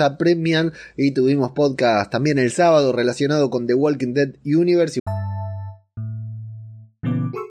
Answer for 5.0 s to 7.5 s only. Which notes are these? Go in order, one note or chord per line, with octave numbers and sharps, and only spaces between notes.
G2 E5 A5
A2
A#2 C#3 E3 B3 C#4 D6
F#4 G#4 A4 C6 C#6 E6